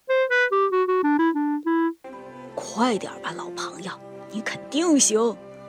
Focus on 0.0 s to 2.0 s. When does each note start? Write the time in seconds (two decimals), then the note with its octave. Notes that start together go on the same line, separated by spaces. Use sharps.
0.10 C5
0.30 B4
0.52 G4
0.72 F#4
0.88 F#4
1.03 D4
1.19 E4
1.35 D4
1.66 E4